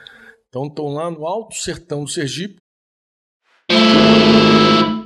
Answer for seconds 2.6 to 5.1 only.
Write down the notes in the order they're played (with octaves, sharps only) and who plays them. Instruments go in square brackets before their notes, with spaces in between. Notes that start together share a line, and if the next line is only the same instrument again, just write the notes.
[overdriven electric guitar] F3 E4 [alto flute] A3
[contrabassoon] G#1